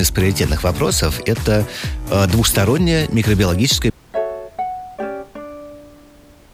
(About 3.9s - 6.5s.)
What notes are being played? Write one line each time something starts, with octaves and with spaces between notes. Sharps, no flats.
F#4 A4 C#5 E5
F#5
C#4 D4 G4 D5
D4 D5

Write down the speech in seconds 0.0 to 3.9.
из приоритетных вопросов– это э, двусторонняя микробиологическая